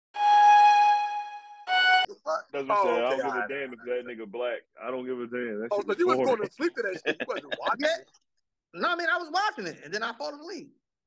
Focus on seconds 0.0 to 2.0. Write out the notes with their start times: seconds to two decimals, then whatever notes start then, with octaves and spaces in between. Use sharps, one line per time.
0.17 G#5
1.70 F#5